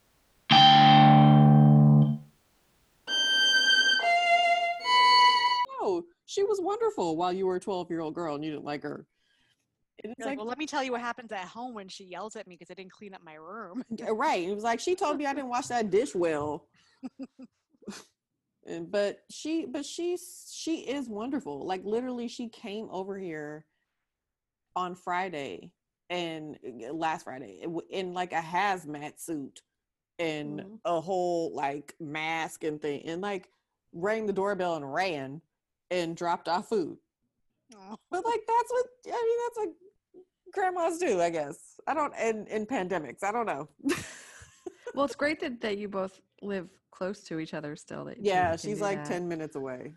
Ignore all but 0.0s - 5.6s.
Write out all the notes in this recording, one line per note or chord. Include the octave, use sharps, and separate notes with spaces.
D2 G5
G6
F5
B5 C#7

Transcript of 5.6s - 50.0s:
no, she was wonderful," while you were a twelve year old girl and you didn't like her. It's like, like, well, let me tell you what happens at home when she yells at me because I didn't clean up my room. right. It was like she told me I didn't wash that dish well. and but she but she she is wonderful. Like literally she came over here on Friday and last Friday in like a hazmat suit and Mhm. a whole like mask and thing and like rang the doorbell and ran and dropped off food. Oh. But like that's what I mean that's what grandmas do, I guess. I don't in in pandemics. I don't know. Well, it's great that, that you both live close to each other still. That Yeah, she's like that. 10 minutes away,